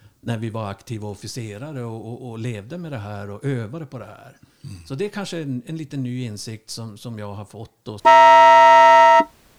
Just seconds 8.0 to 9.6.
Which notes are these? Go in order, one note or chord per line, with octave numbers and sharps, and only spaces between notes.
E5 A#5